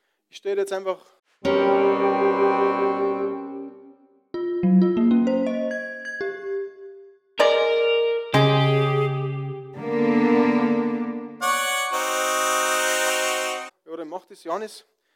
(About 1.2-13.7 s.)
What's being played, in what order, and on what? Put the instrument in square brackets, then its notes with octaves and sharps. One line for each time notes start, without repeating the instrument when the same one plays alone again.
[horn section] B2 G3 C4 [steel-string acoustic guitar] C#4 A#4 [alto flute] G4
[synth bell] F4
F#3
F4
A#3
C#4
C5
D#5
G#6
G#6
G4
[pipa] G#3 D5 [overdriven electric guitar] A#4
[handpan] C#3 C#4 [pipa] G#3 [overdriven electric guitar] G4 [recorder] G#4
[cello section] D3 A#3 B3 D4
[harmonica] C#5 D5 F#5
C4 D#4 F#4